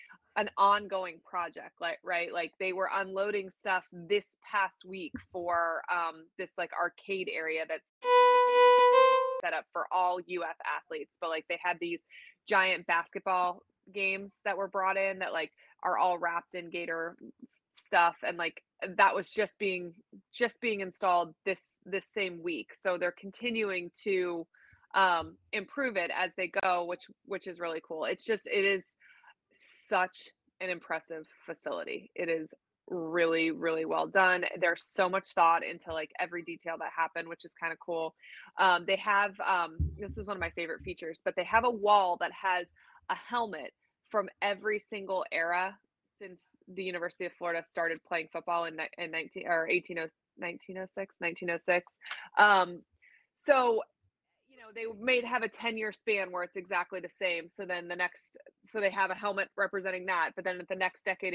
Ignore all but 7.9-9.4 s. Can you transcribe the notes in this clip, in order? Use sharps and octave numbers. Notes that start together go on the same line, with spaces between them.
B4
B4
C5